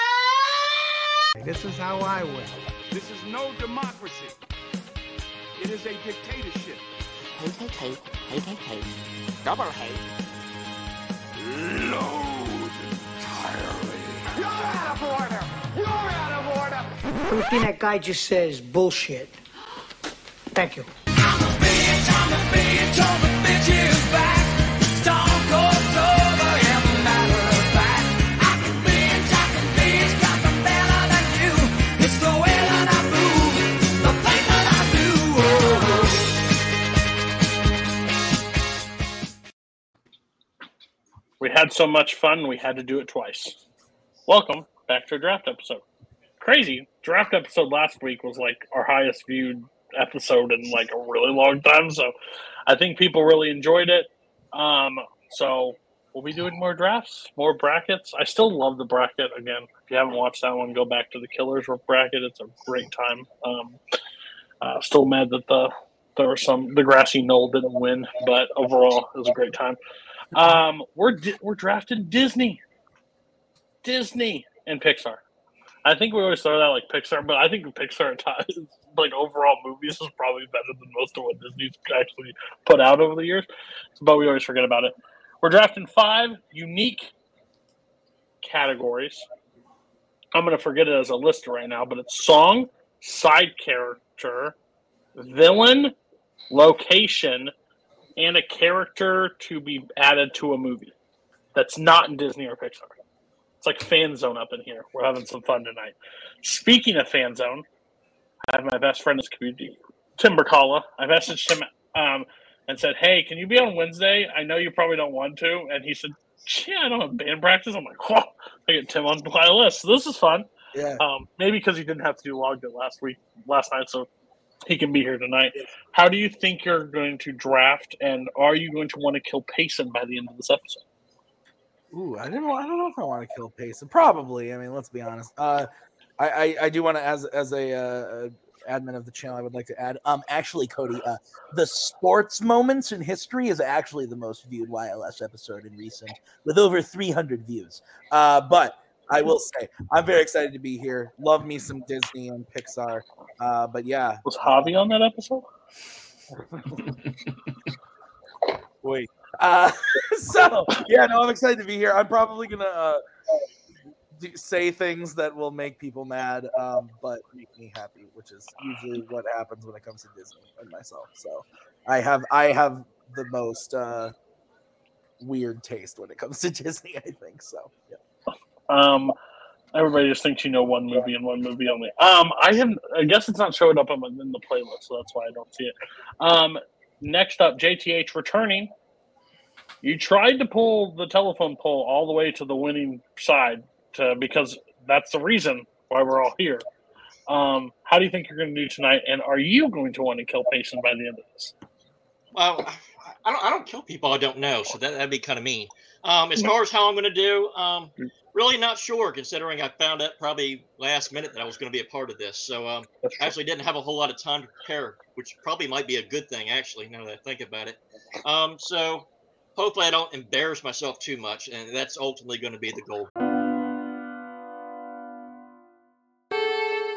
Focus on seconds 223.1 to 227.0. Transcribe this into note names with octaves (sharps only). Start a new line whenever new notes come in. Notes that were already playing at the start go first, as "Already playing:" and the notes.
B3 D4 F4
G#4 A4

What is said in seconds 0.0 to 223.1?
This is how I win. This is no democracy. It is a dictatorship. Hate, hate, hate, hate, hate, hate. Double hate. Load entirely. You're out of order. You're out of order. Everything that guy just says bullshit. Thank you. We had so much fun, we had to do it twice. Welcome back to a draft episode. Crazy. Draft episode last week was like our highest viewed episode in like a really long time. So I think people really enjoyed it. Um, so we'll be doing more drafts, more brackets. I still love the bracket. Again, if you haven't watched that one, go back to the Killers bracket. It's a great time. Um, uh, still mad that the there was some the grassy knoll didn't win, but overall it was a great time. Um, we're we're drafting Disney, Disney, and Pixar. I think we always throw that like Pixar, but I think Pixar times, like overall movies, is probably better than most of what Disney's actually put out over the years. But we always forget about it. We're drafting five unique categories. I'm going to forget it as a list right now, but it's song, side character, villain, location, and a character to be added to a movie that's not in Disney or Pixar. It's like fan zone up in here. We're having some fun tonight. Speaking of fan zone, I have my best friend in this community, Tim Bercala. I messaged him um, and said, "Hey, can you be on Wednesday? I know you probably don't want to." And he said, "Yeah, I don't have band practice." I'm like, "Whoa!" I get Tim on my list. So this is fun. Yeah. Um, maybe because he didn't have to do logged it last week, last night, so he can be here tonight. How do you think you're going to draft, and are you going to want to kill Payson by the end of this episode? Ooh, I don't know. I don't know if I want to kill Payson. Probably. I mean, let's be honest. Uh, I, I, I do want to, as as a uh, admin of the channel, I would like to add. Um, actually, Cody, uh, the sports moments in history is actually the most viewed YLS episode in recent, with over 300 views. Uh, but I will say, I'm very excited to be here. Love me some Disney and Pixar. Uh, but yeah, Was Javi on that episode? Wait. Uh, so yeah, no, I'm excited to be here. I'm probably gonna uh, do, say things that will make people mad, um, but make me happy, which is usually what happens when it comes to Disney and myself. So I have I have the most uh, weird taste when it comes to Disney. I think so. Yeah. Um, everybody just thinks you know one movie and one movie only. Um, I have. I guess it's not showing up on my- in the playlist, so that's why I don't see it. Um, next up, JTH returning. You tried to pull the telephone pole all the way to the winning side to, because that's the reason why we're all here. Um, how do you think you're going to do tonight? And are you going to want to kill Payson by the end of this? Well, I don't. I don't kill people I don't know, so that that'd be kind of mean. Um, as far as how I'm going to do, um, really not sure. Considering I found out probably last minute that I was going to be a part of this, so um, I actually didn't have a whole lot of time to prepare, which probably might be a good thing. Actually, now that I think about it, um, so hopefully I don't embarrass myself too much, and that's ultimately going to be the goal